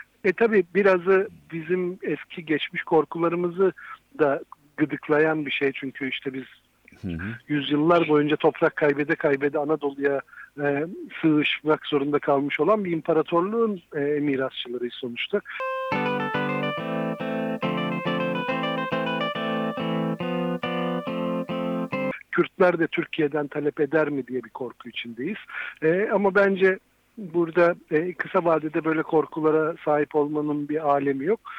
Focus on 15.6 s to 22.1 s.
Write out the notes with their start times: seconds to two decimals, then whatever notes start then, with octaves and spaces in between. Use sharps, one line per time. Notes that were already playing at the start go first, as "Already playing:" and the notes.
Already playing: C5
15.92 D3 G3 B3 A4
16.06 B4
16.20 A4
16.34 D3 G3 B3 B4
16.49 C5
16.63 D5
16.77 E3 A3 C4
17.20 E3 A3 C4
17.62 D3 F3 A3 C4 C5
17.77 D5
17.92 C5
18.05 D3 F3 A3 C4 D5
18.20 C5
18.35 B4
18.48 E3 A3 C4 C5
18.63 D5
18.78 C5
18.92 E3 A3 C4 C5
19.06 B4
19.21 D5
19.35 E3 A3 C4 D5
19.77 E3 A3 C4
20.20 F3 B3
20.63 F3 B3 D5
21.07 F3 A3 C4
21.49 F3 A3 C4
21.92 D3 G3 C4 C5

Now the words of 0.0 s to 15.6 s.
E tabi birazı bizim eski geçmiş korkularımızı da gıdıklayan bir şey çünkü işte biz Hı hı. yüzyıllar boyunca toprak kaybede kaybede Anadolu'ya e, sığışmak zorunda kalmış olan bir imparatorluğun e, mirasçılarıyız sonuçta.